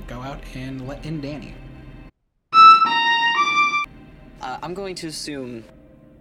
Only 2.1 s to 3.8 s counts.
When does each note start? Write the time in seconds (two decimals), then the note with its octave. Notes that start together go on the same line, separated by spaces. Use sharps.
2.54 E6
2.86 A#5
3.37 D6